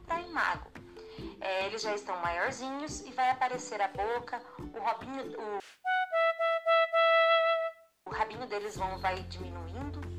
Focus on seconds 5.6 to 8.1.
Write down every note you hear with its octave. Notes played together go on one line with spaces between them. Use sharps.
F#5
E5
E5
E5
E5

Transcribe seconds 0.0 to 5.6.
para imago. É, eles já estão maiorzinhos e vai aparecer a boca, o,